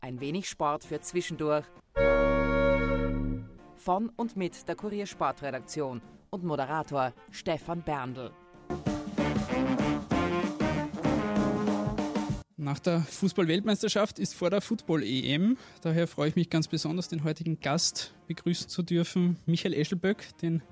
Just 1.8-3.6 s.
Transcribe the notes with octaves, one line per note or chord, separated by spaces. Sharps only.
D1 A#4 C#5